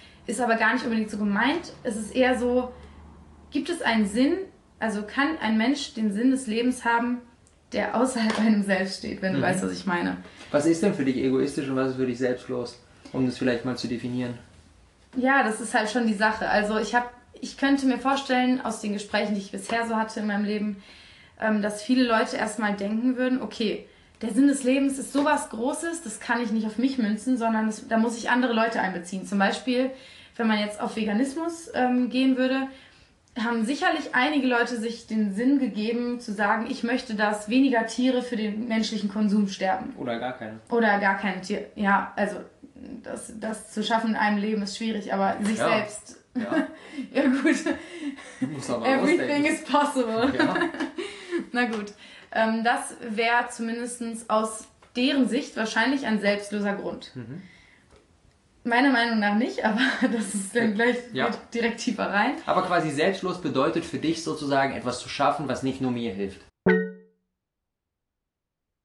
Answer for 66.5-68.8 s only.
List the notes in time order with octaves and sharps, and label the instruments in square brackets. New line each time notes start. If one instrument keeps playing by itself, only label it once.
[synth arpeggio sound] F#3 A4 F#6 A#6